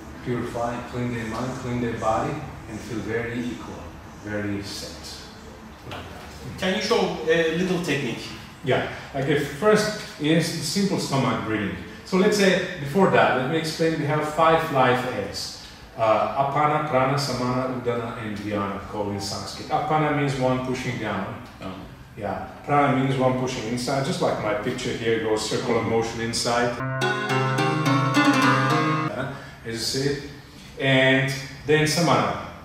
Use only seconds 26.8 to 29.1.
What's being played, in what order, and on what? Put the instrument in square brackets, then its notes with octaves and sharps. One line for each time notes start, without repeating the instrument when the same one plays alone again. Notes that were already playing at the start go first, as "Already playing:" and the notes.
Already playing: [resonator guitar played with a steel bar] C3
G#3 F#4
C3 G4
D#3 G4
C3 C#4
G#3 D4
C#4
C4
C3 B3
D#3 A#3